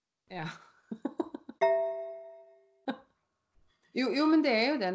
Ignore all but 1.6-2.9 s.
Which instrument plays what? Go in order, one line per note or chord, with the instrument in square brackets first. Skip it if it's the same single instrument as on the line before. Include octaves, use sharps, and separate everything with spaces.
[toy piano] G4 E5 A#5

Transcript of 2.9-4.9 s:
jo, jo, men det er jo det.